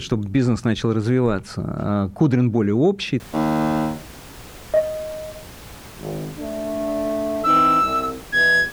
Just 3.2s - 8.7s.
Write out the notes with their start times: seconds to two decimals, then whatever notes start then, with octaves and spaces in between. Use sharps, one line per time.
3.33 D#2
4.74 D#5
5.99 G#1
6.38 D3 A3 D4
7.44 E3 C4 D#4 E6
7.80 C2
8.32 E2 B2 G#6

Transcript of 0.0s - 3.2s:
чтобы бизнес начал развиваться. А Кудрин более общий